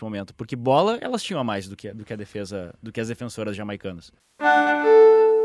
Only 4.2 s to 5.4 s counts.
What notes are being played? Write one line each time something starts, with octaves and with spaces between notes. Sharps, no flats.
D4 F#5
A4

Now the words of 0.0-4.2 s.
momento, porque bola elas tinham a mais do que, do que a defesa, do que as defensoras jamaicanas.